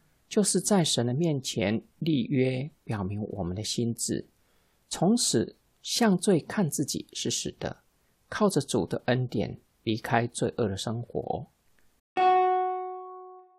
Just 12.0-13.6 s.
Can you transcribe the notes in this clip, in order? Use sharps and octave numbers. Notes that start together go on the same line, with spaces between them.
F#4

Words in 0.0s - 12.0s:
就是在神的面前立约，表明我们的心智，从此向罪看自己是死的，靠着主的恩典离开罪恶的生活。